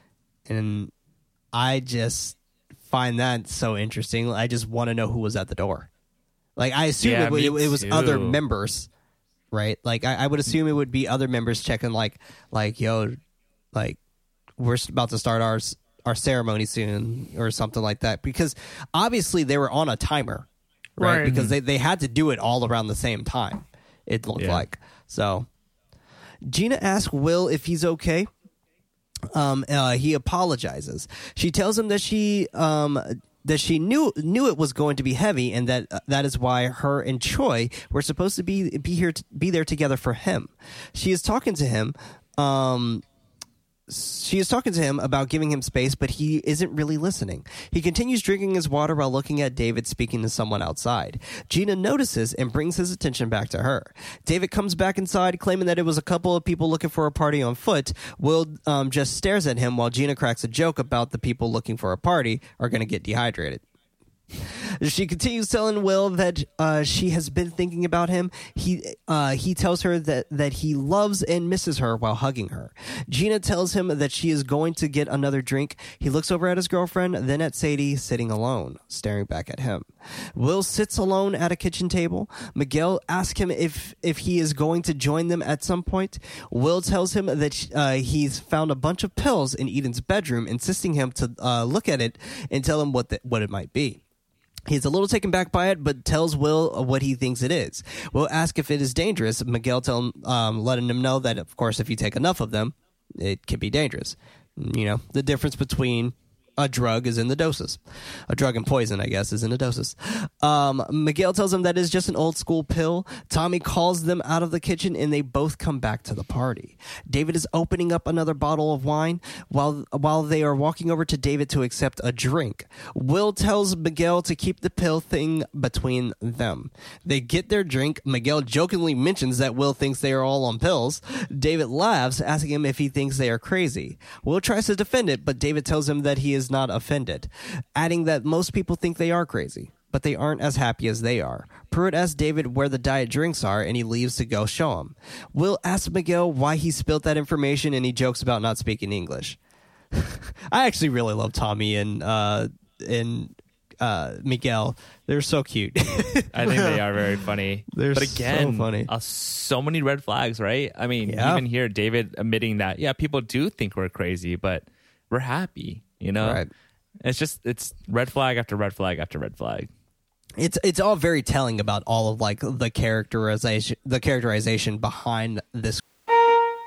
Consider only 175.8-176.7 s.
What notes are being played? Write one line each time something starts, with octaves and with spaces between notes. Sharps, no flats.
A#4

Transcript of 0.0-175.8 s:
And I just find that so interesting. I just want to know who was at the door. Like I assume Yeah, it, me it was other members, right? Like I, I would assume it would be other members checking, like, like yo, like we're about to start our our ceremony soon or something like that. Because obviously they were on a timer, right? Right. Because they they had to do it all around the same time. It looked Yeah. like so. Gina asks Will if he's okay um, uh, he apologizes. She tells him that she um, that she knew knew it was going to be heavy, and that uh, that is why her and Choi were supposed to be be here to, be there together for him. She is talking to him. Um, she is talking to him about giving him space, but he isn't really listening. He continues drinking his water while looking at David speaking to someone outside. Gina notices and brings his attention back to her. David comes back inside, claiming that it was a couple of people looking for a party on foot. Will um, just stares at him while Gina cracks a joke about the people looking for a party are going to get dehydrated. She continues telling Will that uh, she has been thinking about him. He uh, he tells her that that he loves and misses her while hugging her. Gina tells him that she is going to get another drink. He looks over at his girlfriend, then at Sadie sitting alone, staring back at him. Will sits alone at a kitchen table. Miguel asks him if if he is going to join them at some point. Will tells him that uh, he's found a bunch of pills in Eden's bedroom, insisting him to uh, look at it and tell him what the, what it might be. He's a little taken back by it, but tells Will what he thinks it is. Will asks if it is dangerous. Miguel tell um, letting him know that, of course, if you take enough of them, it can be dangerous. You know, the difference between a drug is in the doses. A drug and poison, I guess, is in the doses. Um, Miguel tells him that is just an old school pill. Tommy calls them out of the kitchen and they both come back to the party. David is opening up another bottle of wine while while they are walking over to David to accept a drink. Will tells Miguel to keep the pill thing between them. They get their drink. Miguel jokingly mentions that Will thinks they are all on pills. David laughs, asking him if he thinks they are crazy. Will tries to defend it, but David tells him that he is not offended, adding that most people think they are crazy. but they aren't as happy as they are. Pruitt asks David where the diet drinks are, and he leaves to go show him. Will asks Miguel why he spilled that information, and he jokes about not speaking English. I actually really love Tommy and uh, and uh, Miguel. They're so cute. I think they are very funny. They're but again, so funny. Uh, so many red flags, right? I mean, Yeah. even here, David admitting that, yeah, people do think we're crazy, but we're happy, you know? Right. It's just, it's red flag after red flag after red flag. it's it's all very telling about all of like the characterization the characterization behind this